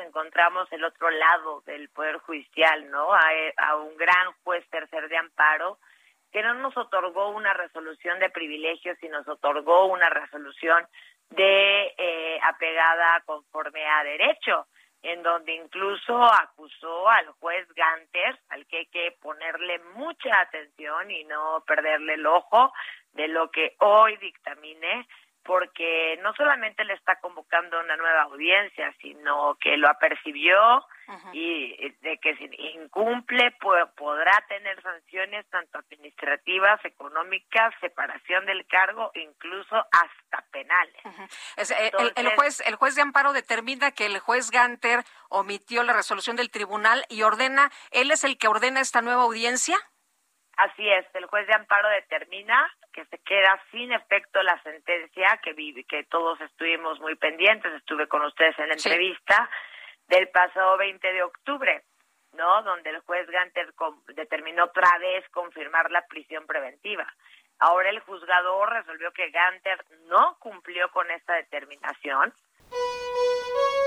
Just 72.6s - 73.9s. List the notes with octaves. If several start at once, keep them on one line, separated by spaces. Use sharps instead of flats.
B4
B4
C#5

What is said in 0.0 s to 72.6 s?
encontramos el otro lado del Poder Judicial, ¿no? A, a un gran juez tercer de amparo que no nos otorgó una resolución de privilegios, sino nos otorgó una resolución de eh, apegada conforme a derecho en donde incluso acusó al juez Ganter, al que hay que ponerle mucha atención y no perderle el ojo de lo que hoy dictamine, porque no solamente le está convocando una nueva audiencia, sino que lo apercibió y de que si incumple podrá tener sanciones tanto administrativas, económicas, separación del cargo, incluso hasta penales. Es, eh, el, el, juez, el juez de amparo determina que el juez Ganter omitió la resolución del tribunal y ordena, él es el que ordena esta nueva audiencia. Así es, el juez de amparo determina que se queda sin efecto la sentencia que vive, que todos estuvimos muy pendientes, estuve con ustedes en la Sí. entrevista del pasado 20 de octubre, ¿no? Donde el juez Ganter determinó otra vez confirmar la prisión preventiva. Ahora el juzgador resolvió que Ganter no cumplió con esta determinación